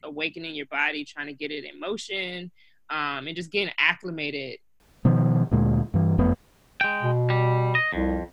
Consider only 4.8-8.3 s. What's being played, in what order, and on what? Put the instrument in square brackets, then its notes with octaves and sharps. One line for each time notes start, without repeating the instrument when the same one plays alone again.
[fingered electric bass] B2 D#3 F3
D2 A#2 G#3
G2 E3
F#1 F2 A3 B3
[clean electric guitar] G#3 G5
[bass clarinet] B2
[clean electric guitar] G3
D#5
[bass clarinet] C2 [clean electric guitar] F2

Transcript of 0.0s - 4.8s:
awakening your body, trying to get it in motion, um, and just getting acclimated